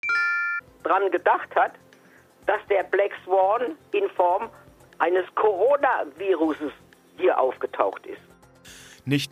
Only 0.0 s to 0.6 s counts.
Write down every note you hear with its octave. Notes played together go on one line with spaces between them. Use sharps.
D7
F6
A6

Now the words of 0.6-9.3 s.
dran gedacht hat, dass der Black Swan in Form eines Coronaviruses hier aufgetaucht ist. Nicht